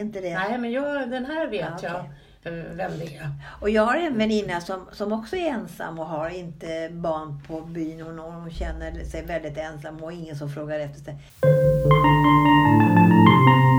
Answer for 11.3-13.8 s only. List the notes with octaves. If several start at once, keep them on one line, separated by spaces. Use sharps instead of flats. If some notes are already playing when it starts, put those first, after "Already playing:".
D3 C5
A1
D3
C6
D4 A#5
D4 C6
D4 A#5
A2 A5
A5
F3
A5
A2 A#5
C3 C6
C4 A#5